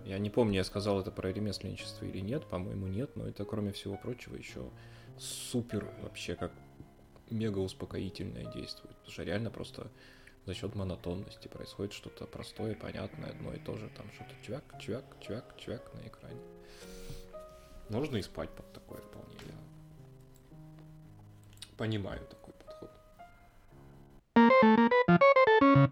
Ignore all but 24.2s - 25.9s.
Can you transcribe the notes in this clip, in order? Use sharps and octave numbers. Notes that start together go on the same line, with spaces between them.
A#3
C5
A3
A#3
B4
F3
C#5
C5
A4
C#4
C#3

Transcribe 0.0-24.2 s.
Я не помню, я сказал это про ремесленничество или нет, по-моему, нет, но это, кроме всего прочего, еще супер вообще как мега успокоительное действует. Потому что реально просто за счет монотонности происходит что-то простое, понятное, одно и то же, там что-то чвяк, чвяк, чвяк, чвяк на экране. Можно и спать под такое вполне, я понимаю такой подход.